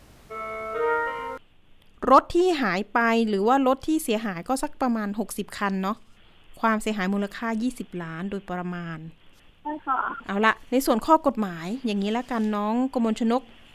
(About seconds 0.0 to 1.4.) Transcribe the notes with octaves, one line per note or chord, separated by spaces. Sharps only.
A3
D#4 A#4
C4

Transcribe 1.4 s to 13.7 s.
รถที่หายไปหรือว่ารถที่เสียหายก็สักประมาณหกสิบคันเนาะ ความเสียหายมูลค่า 20 ล้านโดยประมาณ ใช่ค่ะเอาละในส่วนข้อกฎหมายอย่างนี้ละกันน้องกมลชนก